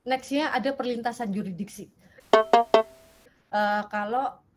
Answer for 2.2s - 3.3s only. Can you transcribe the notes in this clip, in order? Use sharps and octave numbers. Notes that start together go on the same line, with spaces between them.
A3
A#3
A3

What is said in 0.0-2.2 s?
Nextnya ada perlintasan juridiksi.